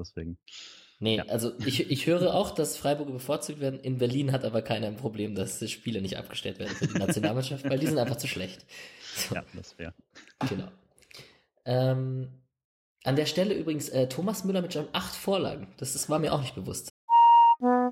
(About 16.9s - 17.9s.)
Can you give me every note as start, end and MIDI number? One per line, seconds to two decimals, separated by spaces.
17.10 17.52 82
17.61 17.87 59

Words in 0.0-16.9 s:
Deswegen. Nee, ja. also ich, ich höre auch, dass Freiburger bevorzugt werden. In Berlin hat aber keiner ein Problem, dass Spiele nicht abgestellt werden für die Nationalmannschaft, weil die sind einfach zu schlecht. So. Ja, das wäre. Genau. Ähm, an der Stelle übrigens äh, Thomas Müller mit schon acht Vorlagen. Das, das war mir auch nicht bewusst.